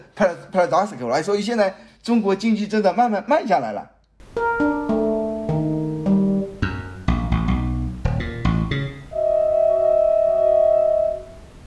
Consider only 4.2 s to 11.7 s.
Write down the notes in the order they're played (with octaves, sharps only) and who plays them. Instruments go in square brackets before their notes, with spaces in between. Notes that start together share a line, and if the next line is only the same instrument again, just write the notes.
[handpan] A#4
D4
A3
D#3
G3
[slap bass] F#2
A#1
A1
B1
D#1
A#2
A1
C#3
[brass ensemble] F#4 D#5 E5